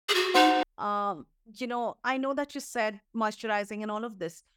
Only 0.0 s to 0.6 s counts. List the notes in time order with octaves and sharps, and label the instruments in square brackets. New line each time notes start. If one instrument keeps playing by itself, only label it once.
[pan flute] G#4
F#4
[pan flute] D#4 [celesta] C5 F#5 C6